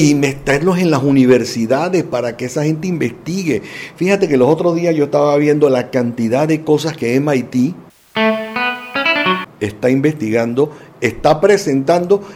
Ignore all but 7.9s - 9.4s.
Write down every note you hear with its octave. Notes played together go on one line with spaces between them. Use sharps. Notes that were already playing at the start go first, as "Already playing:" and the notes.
A3
B3
C#4
E4
D4
F#3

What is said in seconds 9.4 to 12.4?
está investigando, está presentando